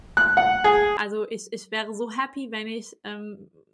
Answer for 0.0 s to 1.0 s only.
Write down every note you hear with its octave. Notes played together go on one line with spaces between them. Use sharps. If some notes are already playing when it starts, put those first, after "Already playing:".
F#6
F#5
G#4